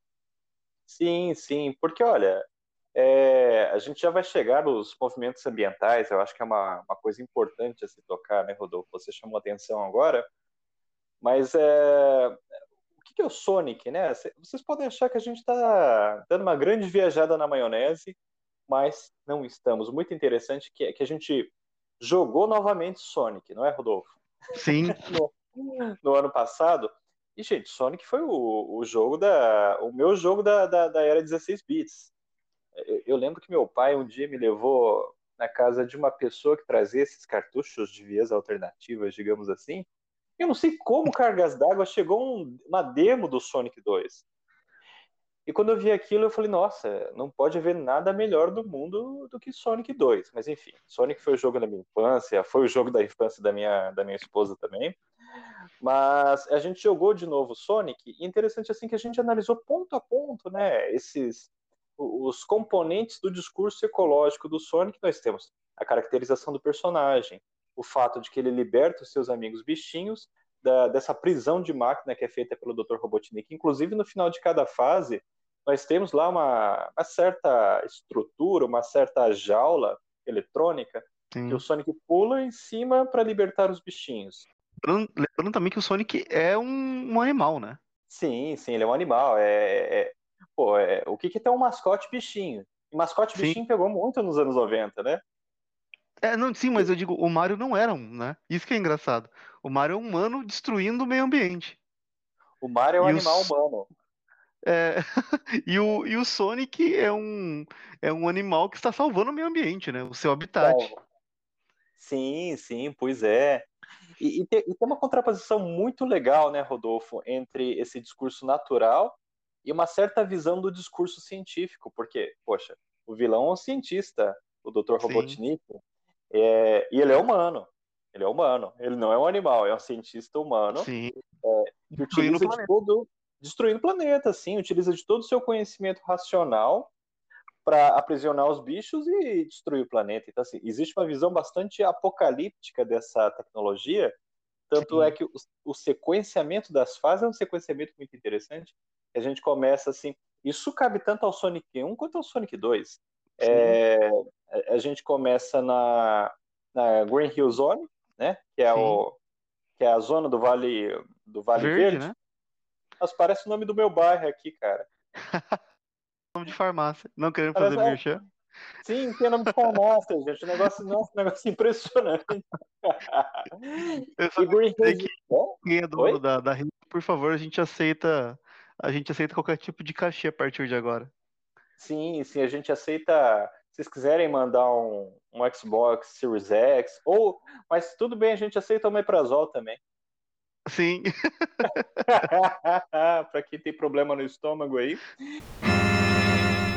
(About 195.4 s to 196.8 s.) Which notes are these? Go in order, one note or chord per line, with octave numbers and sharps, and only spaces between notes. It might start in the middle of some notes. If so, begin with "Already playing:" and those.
F2 G#2 G3 F4 E6 A6